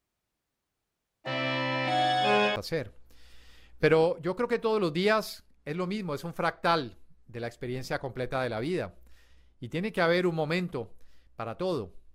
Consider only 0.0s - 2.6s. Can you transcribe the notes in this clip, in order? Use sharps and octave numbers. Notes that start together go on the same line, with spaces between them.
C3 C4 E4 D5
D#4 F#5 G#6 A6
G#3 C5 C#5 G#5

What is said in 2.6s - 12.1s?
hacer. Pero yo creo que todos los días es lo mismo, es un fractal de la experiencia completa de la vida. Y tiene que haber un momento para todo,